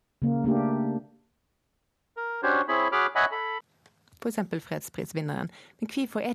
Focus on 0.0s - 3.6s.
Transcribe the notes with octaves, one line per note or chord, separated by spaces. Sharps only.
C#3 A#3
A3 A#3 D4 G4
A#4
C#4 D4 F#4 G4 C5 C#5
C4 E4 G#4 C#5 B5
F#4 G#4 C#5 B5 D6 F6
C#5 D#5 E5 F#5 G#5 B5
A4 B5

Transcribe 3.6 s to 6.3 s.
f.eks. fredsprisvinneren. Men hvorfor er